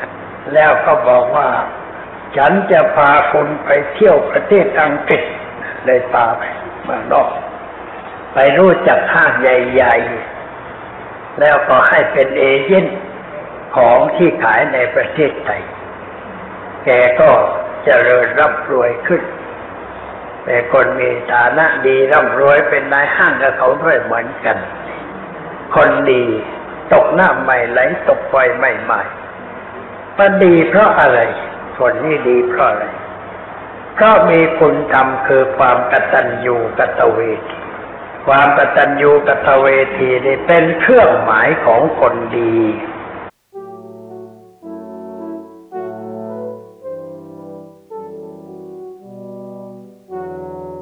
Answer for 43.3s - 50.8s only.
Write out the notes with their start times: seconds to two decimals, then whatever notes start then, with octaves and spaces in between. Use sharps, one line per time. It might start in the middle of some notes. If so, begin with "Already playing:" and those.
43.54 A2 F#3 A3 G4
44.08 F#4
44.63 F#2 F#3 A3 E4
45.18 E4
45.72 A2 F#3 A3 F#4
46.27 B4
46.81 G2 E3 G3 C5
47.36 B4
47.91 F#2 E3 G3 A4
48.45 F#4
49.01 B2 G3
50.10 E2 D3 F#3 F#4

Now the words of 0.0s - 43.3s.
แล้วก็บอกว่าฉันจะพาคุณไปเที่ยวประเทศอังกฤษเลยพาไปมืองนอกไปรู้จักห้างใหญ่ๆ แล้วก็ให้เป็นเอเย่นของที่ขายในประเทศไทยแกก็จเจริญร่ำรวยขึ้นแต่คนมีฐานะดีร่ำรวยเป็นนายห้างกับเขาด้วยเหมือนกันคนดีตกหน้าไม่ไหลตกไฟไม่ไหม้มันดีเพราะอะไรคนนี้ดีเพราะอะไรเพราะมีคุณธรรมคือความกตัญญูกตเวทีความกตัญญูกตเวทีนี่เป็นเครื่องหมายของคนดี